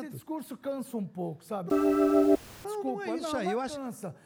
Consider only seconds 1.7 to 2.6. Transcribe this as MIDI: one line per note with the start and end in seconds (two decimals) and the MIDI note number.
1.71 2.35 62
1.71 2.35 67
1.71 2.35 76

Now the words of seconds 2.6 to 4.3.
Não, Desculpa. não é isso aí, eu acho- cansa.